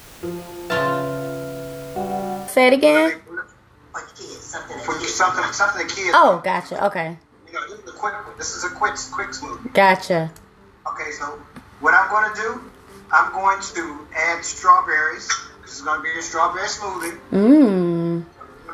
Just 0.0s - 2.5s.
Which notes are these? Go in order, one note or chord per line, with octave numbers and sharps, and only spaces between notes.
F3
C#3 F4 B4 E5 A5 F6
G3 F#4